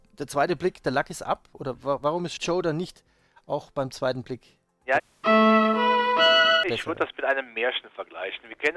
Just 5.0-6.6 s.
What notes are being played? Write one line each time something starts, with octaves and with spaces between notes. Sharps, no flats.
A3 E5
B4
E5 F#6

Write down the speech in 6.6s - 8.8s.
ich würde das mit einem Märchen vergleichen. Wir kennen